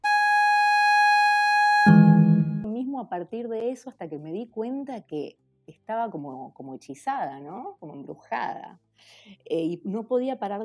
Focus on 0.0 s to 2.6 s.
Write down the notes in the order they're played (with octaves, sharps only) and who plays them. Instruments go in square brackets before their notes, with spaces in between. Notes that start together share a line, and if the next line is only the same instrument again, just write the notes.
[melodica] G#5
[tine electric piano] D#3 E3 G#3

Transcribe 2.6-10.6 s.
mismo a partir de eso hasta que me di cuenta que estaba como, como hechizada, ¿no? Como embrujada. Eh, y no podía parar